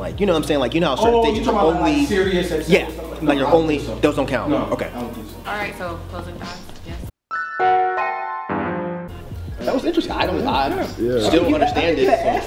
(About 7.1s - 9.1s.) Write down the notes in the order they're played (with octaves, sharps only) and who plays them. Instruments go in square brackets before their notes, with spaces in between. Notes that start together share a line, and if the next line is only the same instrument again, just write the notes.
[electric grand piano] E6 F#6 A6
[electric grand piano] F#4 A#4 [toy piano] E5 F#5
[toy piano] E5 G5 [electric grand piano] A5 C6 D#7
[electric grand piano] E2 G2
F3